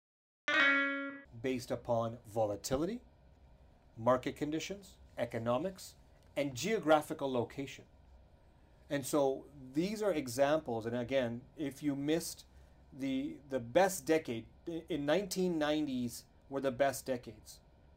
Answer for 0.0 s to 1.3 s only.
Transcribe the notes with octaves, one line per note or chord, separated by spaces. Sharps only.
D4
D#4
C#4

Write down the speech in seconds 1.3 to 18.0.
based upon volatility, market conditions, economics, and geographical location. And so these are examples. And again, if you missed the the best decade in 1990s were the best decades,